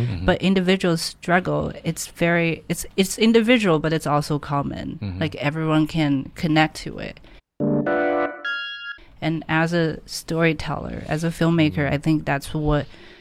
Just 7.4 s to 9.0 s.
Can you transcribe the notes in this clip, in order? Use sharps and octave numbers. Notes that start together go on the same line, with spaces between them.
D3 G3 G#3 A#3 D4
D4 F4 B4 D5 E5 F#5
F6 G#6